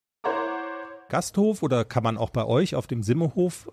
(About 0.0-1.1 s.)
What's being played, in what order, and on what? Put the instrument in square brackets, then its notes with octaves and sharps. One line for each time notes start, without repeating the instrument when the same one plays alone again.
[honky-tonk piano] E4 C5 C#5 F#5 A#5 D6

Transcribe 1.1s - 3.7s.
Gasthof oder kann man auch bei euch auf dem Simmehof